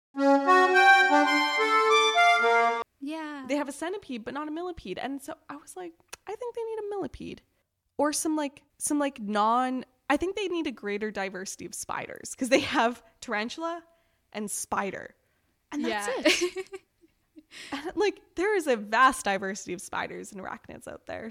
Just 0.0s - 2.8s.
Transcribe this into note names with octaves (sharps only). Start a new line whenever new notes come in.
C#4
F#4
G5
D4
C6
A4
D6
F5
A#3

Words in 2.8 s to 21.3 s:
Yeah. They have a centipede, but not a millipede. And so I was like, I think they need a millipede. Or some like some like non I think they need a greater diversity of spiders because they have tarantula and spider. And that's yeah. it. and, like there is a vast diversity of spiders and arachnids out there.